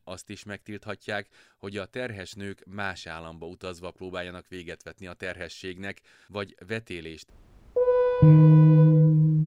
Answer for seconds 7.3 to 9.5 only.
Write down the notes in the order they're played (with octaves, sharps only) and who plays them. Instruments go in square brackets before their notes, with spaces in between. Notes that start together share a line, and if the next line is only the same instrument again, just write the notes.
[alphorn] B4
[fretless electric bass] D#3